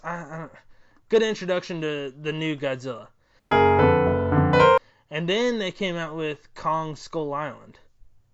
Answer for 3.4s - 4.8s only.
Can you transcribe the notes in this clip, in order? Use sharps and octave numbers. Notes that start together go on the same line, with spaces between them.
F#1 G#4 A#4
F2 D3 A4 B4
F#1
F2 D3
B4
A#4 C5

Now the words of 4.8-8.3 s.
And then they came out with Kong Skull Island.